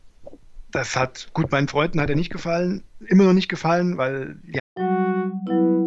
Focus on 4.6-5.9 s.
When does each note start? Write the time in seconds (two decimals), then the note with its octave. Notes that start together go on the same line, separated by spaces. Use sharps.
4.77 F#3 G3 F#4
5.47 F#3 B3 E4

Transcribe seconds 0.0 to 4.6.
das hat, gut, meinen Freunden hat er nicht gefallen, immer noch nicht gefallen, weil die